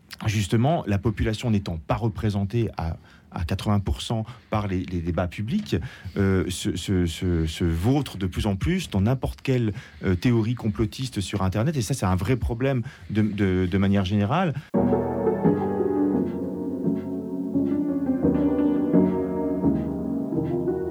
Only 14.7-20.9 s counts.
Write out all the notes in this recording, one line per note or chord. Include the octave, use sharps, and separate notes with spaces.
E2 B2 G3 A#3 C#5
A4
A4
G2 D3 G3 G#4
G4
F#4
D4
F#2 D3 F3 A#3 C4
F#2 C#3 F#3 A3
F2 C#3 F3 G#3 C#4
D4
C#4
C4
D#2 D#3 F#3 B3 C#4
D4
C#4
D4
D4
F#2 D3 F#3 A#3 D#4
D#2 C#3 E3 G#3
F2 C3 D#3 E4
F4
F#4